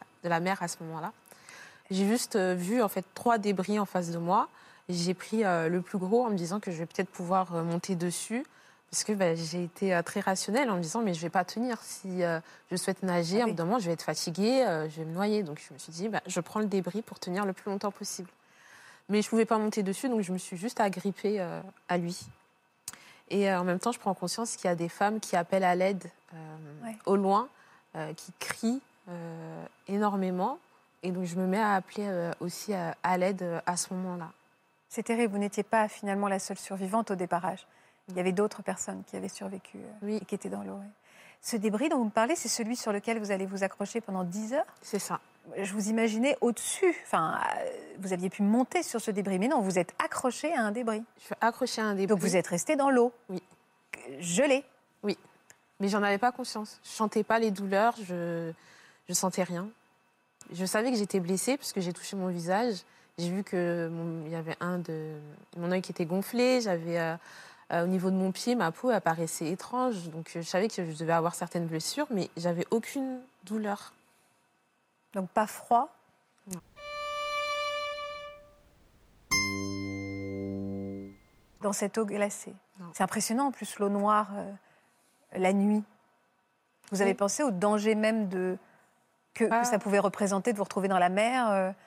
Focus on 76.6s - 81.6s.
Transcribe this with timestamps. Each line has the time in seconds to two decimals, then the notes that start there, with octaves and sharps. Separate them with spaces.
76.82 D5 D6
79.32 G2 C6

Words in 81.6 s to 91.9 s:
dans cette eau glacée. C'est impressionnant en plus l'eau noire euh, la nuit. Vous avez Oui. pensé au danger même de que, que ça pouvait représenter de vous retrouver dans la mer, euh,